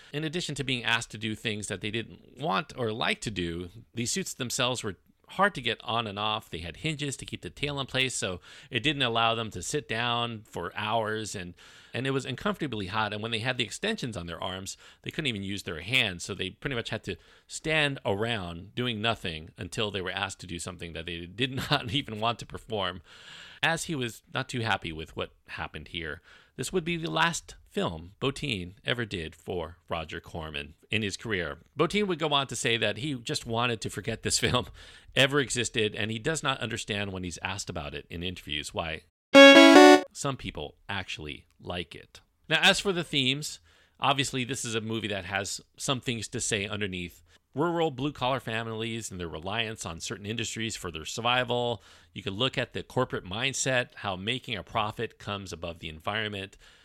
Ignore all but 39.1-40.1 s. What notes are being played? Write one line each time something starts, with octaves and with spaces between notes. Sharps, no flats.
C#4 C#5
C#4 E4
D4 F#4